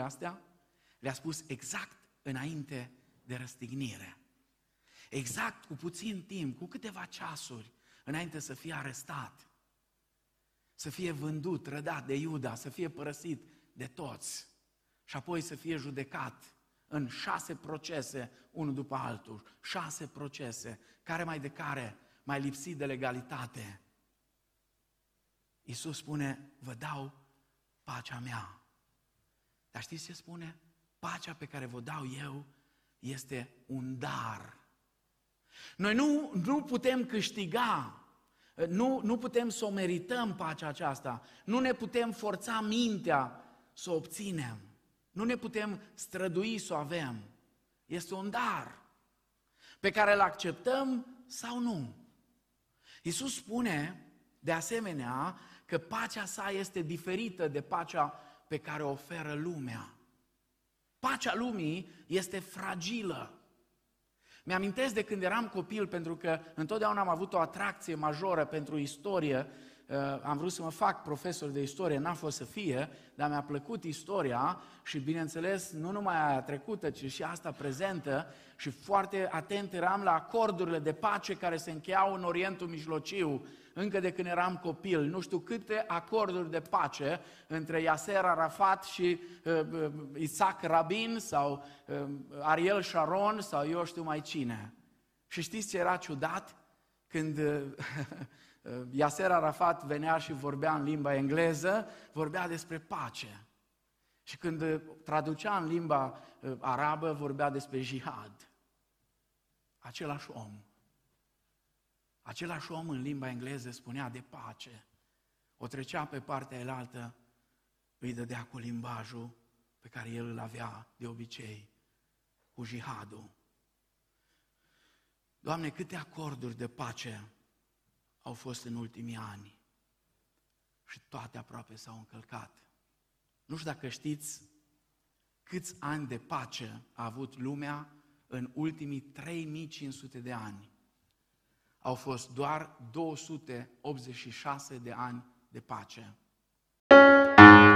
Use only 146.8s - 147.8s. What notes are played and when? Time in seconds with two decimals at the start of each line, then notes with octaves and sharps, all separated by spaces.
146.91 C#4
147.38 G#2